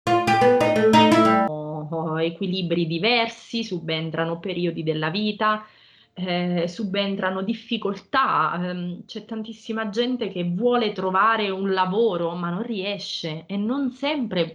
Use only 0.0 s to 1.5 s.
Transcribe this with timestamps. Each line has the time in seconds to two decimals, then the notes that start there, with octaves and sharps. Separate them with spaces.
0.07 F4
0.27 G4
0.41 B3
0.61 D#4
0.76 A3
0.93 D#4
1.12 E4
1.25 G3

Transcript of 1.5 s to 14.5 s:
oh, equilibri diversi, subentrano periodi della vita, eh, subentrano difficoltà. Eh, c'è tantissima gente che vuole trovare un lavoro ma non riesce e non sempre